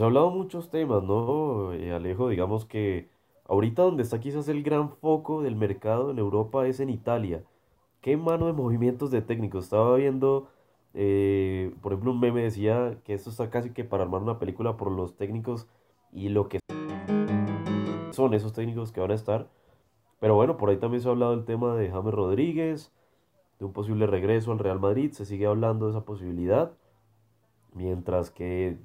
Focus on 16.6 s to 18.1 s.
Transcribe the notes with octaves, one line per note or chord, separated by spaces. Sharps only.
D#3 F#3
F#2 G3
D#3 G#3
G#2 G3
E3
G#2 F#3
E3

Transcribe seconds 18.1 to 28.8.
son esos técnicos que van a estar. Pero bueno, por ahí también se ha hablado del tema de James Rodríguez, de un posible regreso al Real Madrid, se sigue hablando de esa posibilidad. Mientras que,